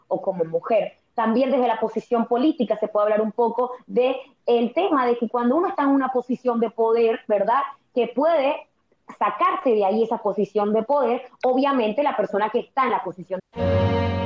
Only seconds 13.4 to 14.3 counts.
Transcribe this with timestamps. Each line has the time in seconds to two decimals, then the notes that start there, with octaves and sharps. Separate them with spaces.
13.58 G#1 F#2 A#3 C#5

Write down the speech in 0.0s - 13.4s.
o como mujer. También desde la posición política se puede hablar un poco de el tema de que cuando uno está en una posición de poder, ¿verdad? Que puede sacarte de ahí esa posición de poder, obviamente la persona que está en la posición